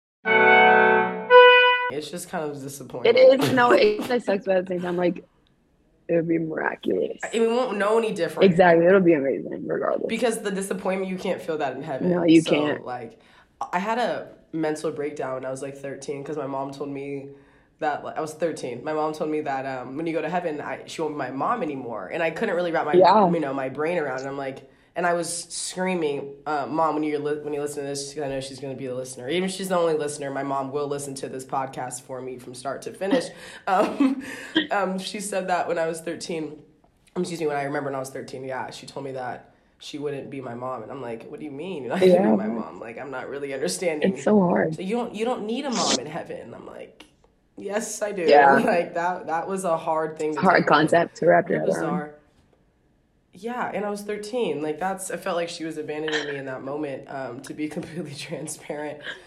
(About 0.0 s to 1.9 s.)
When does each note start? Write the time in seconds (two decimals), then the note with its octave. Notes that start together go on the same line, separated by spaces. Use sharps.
0.25 B2 F#3 A3 F#5
1.29 B4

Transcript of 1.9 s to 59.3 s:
It's just kind of disappointing. It is. No, it, it sucks, but at the same time, like it would be miraculous. I mean, we won't know any different. Exactly. It'll be amazing regardless. Because the disappointment, you can't feel that in heaven. No, you so, can't. Like, I had a mental breakdown when I was like 13 because my mom told me that like, I was 13. My mom told me that um, when you go to heaven, I, she won't be my mom anymore, and I couldn't really wrap my Yeah. you know my brain around it. I'm like, and I was screaming, uh, "Mom, when you li- when you listen to this, 'cause I know she's going to be the listener. Even if she's the only listener, my mom will listen to this podcast for me from start to finish." um, um, she said that when I was 13. um, Excuse me, when I remember when I was 13. Yeah, she told me that she wouldn't be my mom, and I'm like, "What do you mean? You're not Yeah. be my mom? Like, I'm not really understanding." it's so hard. So you don't you don't need a mom in heaven. I'm like, yes, I do. Yeah. Like that that was a hard thing. To hard concept to wrap your head around. Yeah, and I was 13. Like that's I felt like she was abandoning me in that moment. Um, to be completely transparent.